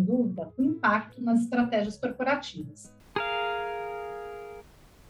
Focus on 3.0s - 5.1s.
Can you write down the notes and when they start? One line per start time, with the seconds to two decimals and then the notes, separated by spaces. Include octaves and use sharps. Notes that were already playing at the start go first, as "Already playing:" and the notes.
3.16 G#4 A#4 F5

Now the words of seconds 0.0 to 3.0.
dúvida, o impacto nas estratégias corporativas.